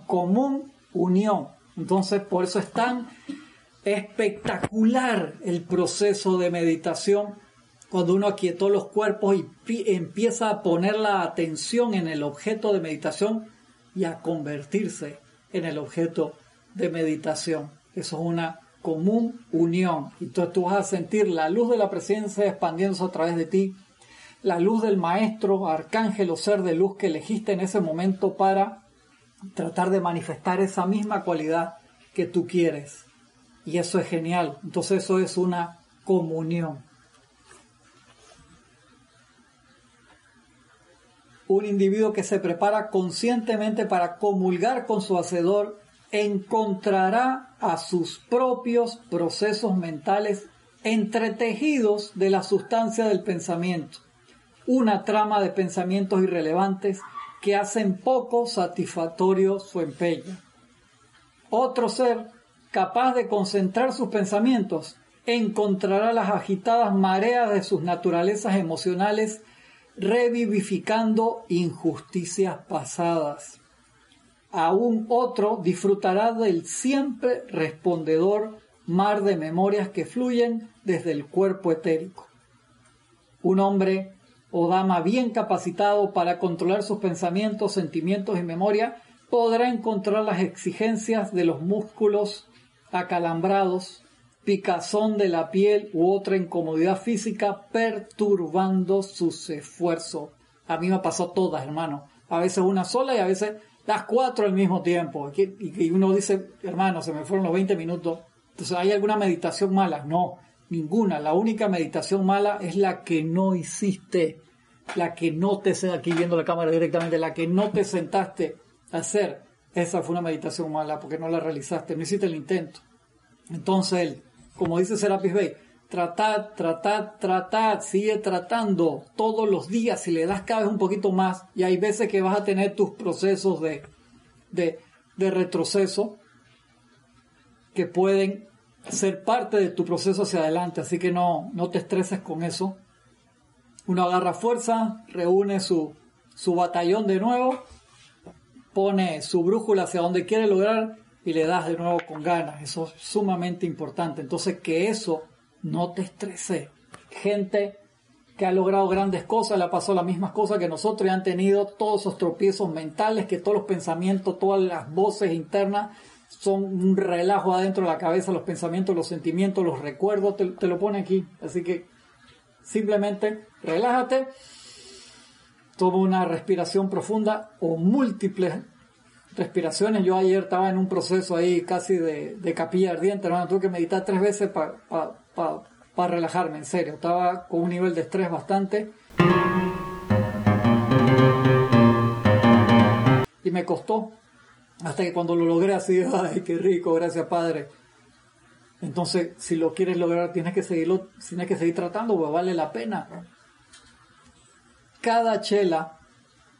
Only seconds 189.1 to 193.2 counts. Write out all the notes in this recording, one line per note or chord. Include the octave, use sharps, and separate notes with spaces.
F3
F#3
G#2
G#2
A#2
C3
A#2
C3
C3
C3
A#2
G#2
A#2
G#2
A#2
G#2
C3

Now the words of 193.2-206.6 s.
y me costó. Hasta que cuando lo logré así, ay, qué rico, gracias Padre. Entonces, si lo quieres lograr, tienes que seguirlo, tienes que seguir tratando, pues vale la pena. Cada chela